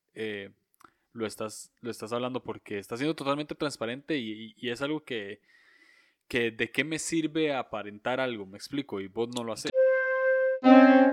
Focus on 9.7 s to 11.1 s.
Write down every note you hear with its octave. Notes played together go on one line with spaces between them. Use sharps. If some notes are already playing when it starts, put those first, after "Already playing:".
C5
C4 C#4 C5 D#5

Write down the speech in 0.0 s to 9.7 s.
eh, lo, estás, lo estás hablando, porque está siendo totalmente transparente y, es algo que, que de qué me sirve aparentar algo, me explico, y vos no lo haces.